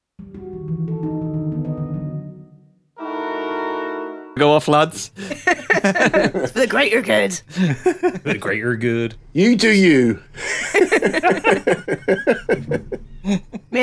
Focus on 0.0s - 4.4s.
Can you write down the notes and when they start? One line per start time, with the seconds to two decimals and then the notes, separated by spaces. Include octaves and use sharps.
0.19 G3
0.35 F#4
0.53 D#3
0.68 E3
0.88 A4
1.03 D#4
1.22 D#3
1.34 D3
1.52 B3
1.65 D#5
1.77 D3
1.94 F#3
2.99 A3 D#4 E4 F#4 A#4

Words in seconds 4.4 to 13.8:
go off, lads. For the greater good. The greater good. You do you. Me